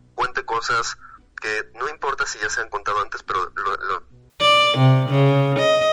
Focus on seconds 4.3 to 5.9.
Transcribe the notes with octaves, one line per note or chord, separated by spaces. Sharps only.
D5
C3
C#3
D#5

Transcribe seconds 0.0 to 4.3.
cuente cosas que no importa si ya se han contado antes, pero lo,